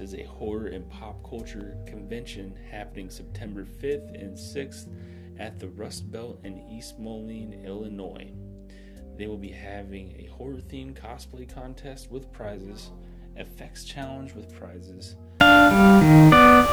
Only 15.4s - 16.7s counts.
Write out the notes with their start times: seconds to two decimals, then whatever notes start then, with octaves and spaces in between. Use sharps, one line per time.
15.41 D4 F5
15.71 G3
16.01 D#3
16.32 B3 D5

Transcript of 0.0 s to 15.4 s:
is a horror and pop culture convention happening September 5th and 6th at the Rust Belt in East Moline, Illinois. They will be having a horror themed cosplay contest with prizes, effects challenge with prizes,